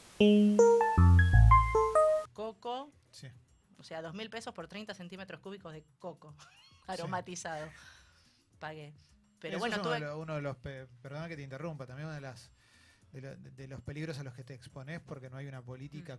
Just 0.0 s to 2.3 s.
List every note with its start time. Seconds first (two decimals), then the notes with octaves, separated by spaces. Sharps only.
0.20 G#3
0.59 A#4
0.81 A5
0.98 F2
1.19 G#6
1.33 A1
1.51 C6
1.75 A4
1.95 D#5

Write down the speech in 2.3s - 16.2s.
coco, Sí. o sea, dos mil pesos por 30 centímetros cúbicos de coco aromatizado. Pagué. Pero Eso bueno, es uno, tuve, de lo- uno de los, pe- perdona que te interrumpa, también uno de, las, de, lo- de los peligros a los que te expones porque no hay una política